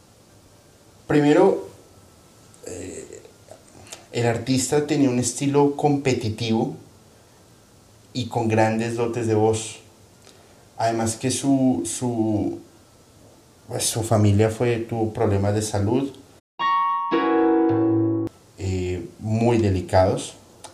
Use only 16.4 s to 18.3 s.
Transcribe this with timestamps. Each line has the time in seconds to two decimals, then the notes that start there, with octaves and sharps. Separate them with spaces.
16.59 A#5 C#6 A#6
17.11 C#4 E4 F#4 A#4 B4
17.69 A2